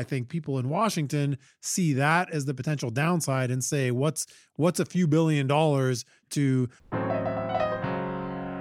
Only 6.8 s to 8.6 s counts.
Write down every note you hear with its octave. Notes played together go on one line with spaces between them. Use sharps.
A1 A2 F#3 C4 A4
C#5
E5
D#5
E5
E5
F#5
E5
D#5
C5
C#2 C#3 F#3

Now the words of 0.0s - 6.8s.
I, think people in Washington see that as the potential downside and say, what's what's a few billion dollars to